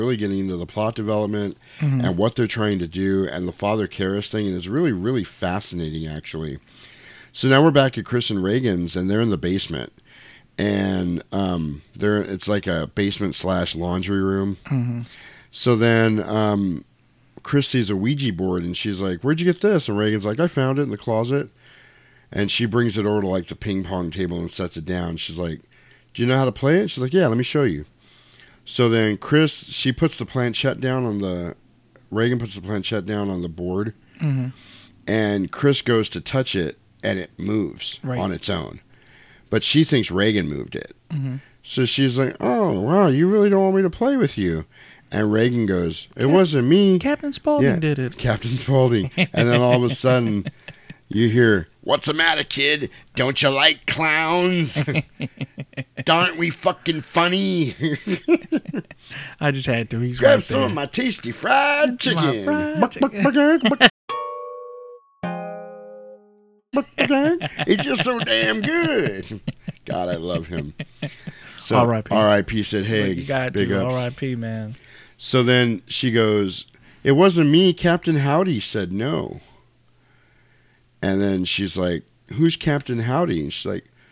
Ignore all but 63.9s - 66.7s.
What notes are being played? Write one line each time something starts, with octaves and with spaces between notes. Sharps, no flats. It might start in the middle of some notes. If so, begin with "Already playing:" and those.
A#4 B4 D5 C#6
F3 G#3 C5 D#5 G5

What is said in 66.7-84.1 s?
It's just so damn good. God, I love him. So R.I.P.. R.I.P. said, "Hey, you got big to. ups." R.I.P. Man. So then she goes, It wasn't me. Captain Howdy said no. And then she's like, Who's Captain Howdy? And she's like,